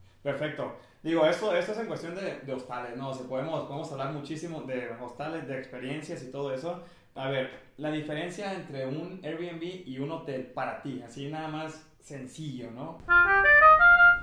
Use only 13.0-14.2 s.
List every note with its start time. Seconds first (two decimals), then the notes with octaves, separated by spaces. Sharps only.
13.10 F4
13.27 G4
13.44 D5
13.61 D#5
13.80 F5
13.97 F5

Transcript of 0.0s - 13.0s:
Perfecto. Digo, esto, esto es en cuestión de, de hostales, ¿no? O sea, podemos, podemos hablar muchísimo de hostales, de experiencias y todo eso. A ver, la diferencia entre un Airbnb y un hotel para ti, así nada más sencillo, ¿no?